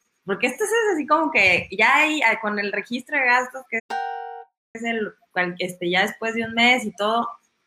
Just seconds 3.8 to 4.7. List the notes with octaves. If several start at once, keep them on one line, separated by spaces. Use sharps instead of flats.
A#4 F#5 G5